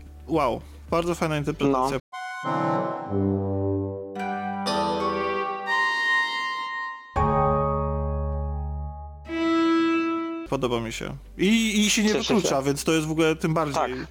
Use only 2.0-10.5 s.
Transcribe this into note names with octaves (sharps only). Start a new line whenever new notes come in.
F#5 C6
B2 D3 E3 F#3 C4
G2
G3 F#5 G5
E2 A4 D5 D#6
G4 C#6
A#5 C6
D2 G#4 C#5 D#5 G5 A#5 C#6
E4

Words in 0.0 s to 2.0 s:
wow, bardzo fajna interpretacja, no.